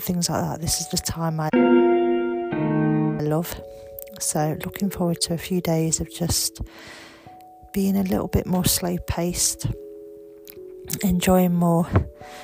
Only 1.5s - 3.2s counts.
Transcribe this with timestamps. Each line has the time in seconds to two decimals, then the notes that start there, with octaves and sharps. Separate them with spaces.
1.53 B3 F4 A#4 F5
2.52 D#3 A3 D#4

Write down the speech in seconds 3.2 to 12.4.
love. So, looking forward to a few days of just being a little bit more slow paced, enjoying more